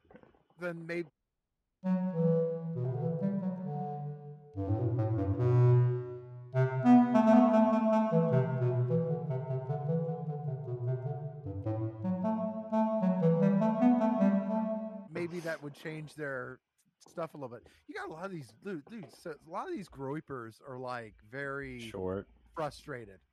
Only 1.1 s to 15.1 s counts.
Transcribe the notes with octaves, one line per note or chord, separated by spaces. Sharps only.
F#3
E3
B2
C3
D3
E3
G3
F#3
D3
G2
A2
B2
A2
G2
B2
C3
B3
A3
A3
B3
A3
A3
A3
E3
C3
B2
E3
D3
C3
C3
D3
E3
D3
D3
C3
B2
C3
D3
G2
A2
F#3
A3
A3
F#3
E3
G3
A3
B3
A3
G3
A3